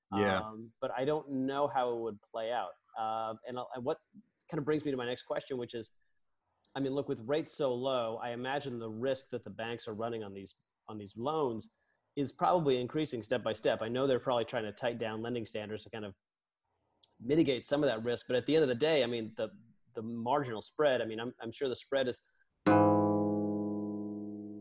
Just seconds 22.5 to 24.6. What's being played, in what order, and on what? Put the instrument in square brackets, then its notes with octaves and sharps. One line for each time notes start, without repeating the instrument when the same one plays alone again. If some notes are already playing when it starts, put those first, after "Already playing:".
[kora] G#2 E3